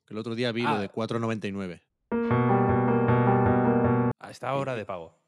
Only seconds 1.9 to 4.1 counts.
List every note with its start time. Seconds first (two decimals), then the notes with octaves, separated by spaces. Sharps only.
2.12 A#3
2.30 B2
2.49 G3
2.69 B2
2.88 A#3
3.08 B2
3.26 G3
3.46 B2
3.65 A#3
3.84 B2